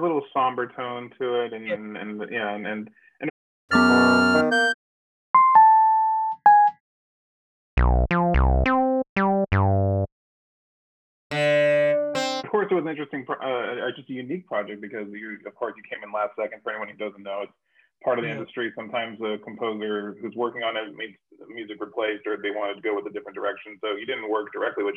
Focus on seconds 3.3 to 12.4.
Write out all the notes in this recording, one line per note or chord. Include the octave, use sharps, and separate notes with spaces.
F#2 B3 D6 F6 A6
B2
D#3
A#3 G6
C6
A5
G#5
B1
F3
C2
C4
G3
G2
D3
C4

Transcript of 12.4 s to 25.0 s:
of course it was an interesting uh, uh, just a unique project because you of course you came in last second for anyone who doesn't know it's part of the yeah. industry sometimes a composer who's working on it needs music replaced or they wanted to go with a different direction so you didn't work directly with